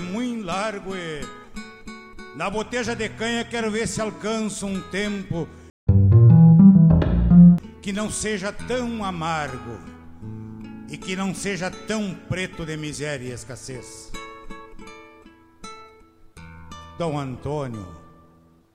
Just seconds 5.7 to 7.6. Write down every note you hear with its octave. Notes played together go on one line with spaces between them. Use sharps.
G2
A#2
E3
G3
E3
E1
A#1
F3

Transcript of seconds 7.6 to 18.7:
que não seja tão amargo e que não seja tão preto de miséria e escassez. Dom Antônio,